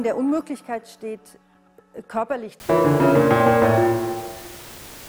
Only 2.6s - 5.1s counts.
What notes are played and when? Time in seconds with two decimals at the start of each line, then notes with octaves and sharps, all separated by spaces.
2.69 E3 F4 A#4 C#5 E5
2.84 D3 D4
3.00 C#3 F4 A#4 C#5 E5
3.15 A#2 A#4
3.30 A#2 C#5 G5
3.46 A#2 A#4
3.62 A2 C#5 G5
3.78 F4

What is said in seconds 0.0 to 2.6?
der Unmöglichkeit steht, körperlich